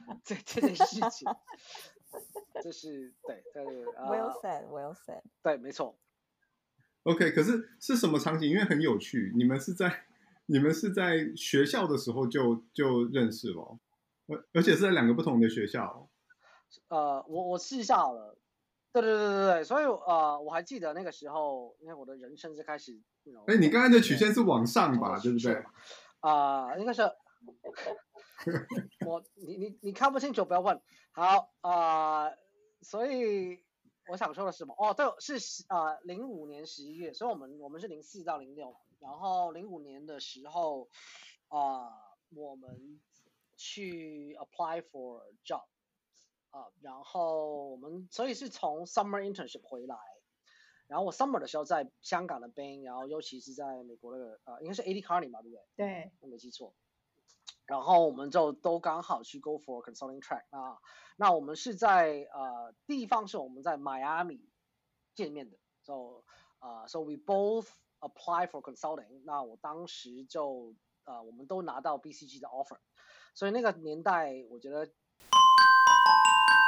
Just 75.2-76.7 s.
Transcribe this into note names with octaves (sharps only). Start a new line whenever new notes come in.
C6
G6
B5
A5
F7
G6